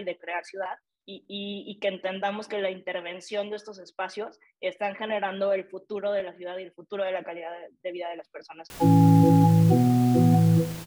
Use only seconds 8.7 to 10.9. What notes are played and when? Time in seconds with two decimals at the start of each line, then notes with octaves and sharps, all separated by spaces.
8.81 A2 E3 C#4
9.26 A2 E3
9.71 B2 B3
10.16 A2 E3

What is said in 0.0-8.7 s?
y de crear ciudad y, y, y, que entendamos que la intervención de estos espacios están generando el futuro de la ciudad y el futuro de la calidad de, de vida de las personas